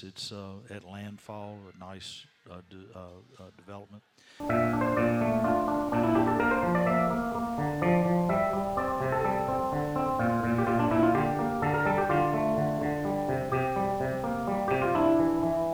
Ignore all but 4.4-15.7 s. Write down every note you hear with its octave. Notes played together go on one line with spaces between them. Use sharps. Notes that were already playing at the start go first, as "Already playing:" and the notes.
Already playing: D4
A#2 E5
D4
C5
A#2 D5
A3
D4 F4
D4
A#2 D4
E4
D4 G4
A4
A#3 A#4
C5
F3
D5
A#3 E5
A#3
A#3
D3
F3 D5
F3
G3 E5
G3
C4 D5
C3
A4
G3 A4
C4
D3
C4
A#2 F4
A#2
G4
A#2 F4
D4
A#2 E4
F4
D3 G4
A#3
D3 A4
A#4
G3 A4
G4
D3 F4
A3
D3
D3
G3
C3
C3 G4
G3
C3
A#3
G3
C3 G4
F4
D4 E4
E3
E3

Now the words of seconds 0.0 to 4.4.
It's uh, at landfall, a nice uh, uh, uh, development.